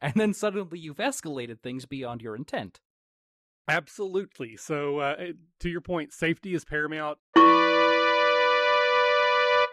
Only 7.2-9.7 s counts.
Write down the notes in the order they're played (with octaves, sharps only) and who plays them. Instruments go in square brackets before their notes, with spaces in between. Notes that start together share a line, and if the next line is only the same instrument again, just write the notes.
[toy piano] E4 C#6 [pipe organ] B4 D5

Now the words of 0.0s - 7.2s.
And then suddenly you've escalated things beyond your intent. Absolutely. So, uh, to your point, safety is paramount.